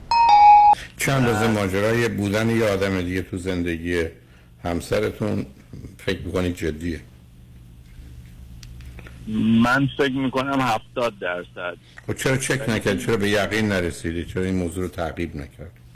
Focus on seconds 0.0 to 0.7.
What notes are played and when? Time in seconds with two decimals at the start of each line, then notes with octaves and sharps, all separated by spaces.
0.11 A#5
0.29 G#5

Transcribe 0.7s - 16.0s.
چه اندازه ماجرای بودن یه آدم دیگه تو زندگی همسرتون فکر می‌کنید جدیه؟ من فکر می‌کنم هفتاد درصد. خب چرا چک نکرد؟ چرا به یقین نرسیدی؟ چرا این موضوع رو تعقیب نکرد؟